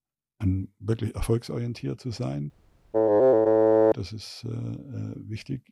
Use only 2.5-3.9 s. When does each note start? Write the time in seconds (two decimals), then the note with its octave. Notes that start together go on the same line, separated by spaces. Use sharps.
2.94 A2
3.08 G#2
3.20 C3
3.33 A2
3.46 A2